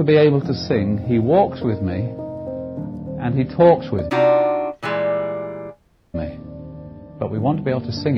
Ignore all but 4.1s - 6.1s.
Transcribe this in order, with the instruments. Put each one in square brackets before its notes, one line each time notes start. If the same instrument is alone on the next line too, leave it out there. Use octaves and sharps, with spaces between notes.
[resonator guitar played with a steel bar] C3 D4 D#4 F4 F#4
A#2 E3 G3 G#3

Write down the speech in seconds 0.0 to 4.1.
be able to sing, He walks with me and He talks with